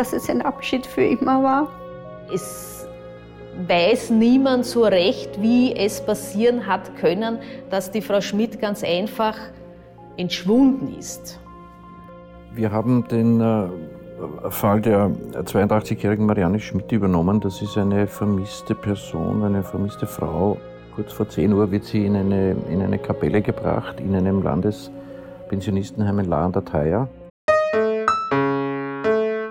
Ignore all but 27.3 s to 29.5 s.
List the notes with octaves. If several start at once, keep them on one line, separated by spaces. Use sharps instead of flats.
D#5
A3
E6
C#3
A3